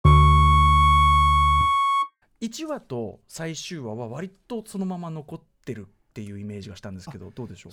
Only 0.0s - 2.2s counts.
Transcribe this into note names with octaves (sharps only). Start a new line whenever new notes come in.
D2 C#6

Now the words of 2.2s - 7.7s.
1話と最終話は割とそのまま残ってるっていうイメージがしたんですけどどうでしょう？